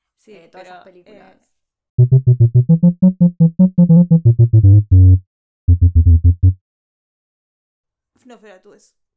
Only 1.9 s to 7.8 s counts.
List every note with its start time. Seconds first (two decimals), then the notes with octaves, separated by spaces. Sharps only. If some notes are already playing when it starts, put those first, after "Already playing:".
1.98 B2
2.12 C3
2.27 B2
2.40 A#2
2.55 B2
2.69 E3
2.83 F3
3.02 F#3
3.21 F3
3.40 E3
3.59 F#3
3.78 F3
3.89 E3
3.96 F3
4.11 E3
4.25 A#2
4.39 A#2
4.53 A2
4.63 G2
4.73 G#2
4.91 F#2
5.68 F2
5.81 F2
5.95 E2
6.06 F2
6.11 E2
6.24 F2
6.43 F#2